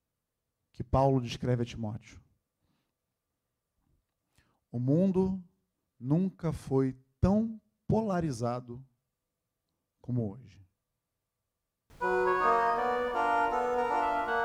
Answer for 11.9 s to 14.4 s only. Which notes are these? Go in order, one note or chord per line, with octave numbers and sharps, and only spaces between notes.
F#3 B4
C#5
A#3 D#4
D#5
B3 D5
D4 F4 A#4
B3 A4
A#4
D4 F4
E5
A#3 F#5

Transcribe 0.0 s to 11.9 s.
que Paulo descreve a Timóteo. O mundo nunca foi tão polarizado como hoje.